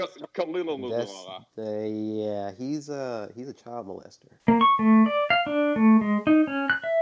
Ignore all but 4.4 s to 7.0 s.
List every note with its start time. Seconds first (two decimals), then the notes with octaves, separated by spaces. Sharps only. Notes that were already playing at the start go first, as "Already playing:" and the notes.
4.48 A#3
4.61 C#6
4.79 A3
5.06 D5
5.30 F5
5.47 D4
5.76 A3
6.01 G#3
6.27 D#4
6.47 C#4
6.70 F#6
6.84 E5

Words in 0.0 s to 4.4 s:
a Ka- Khalil That's yeah. He's a he's a child molester.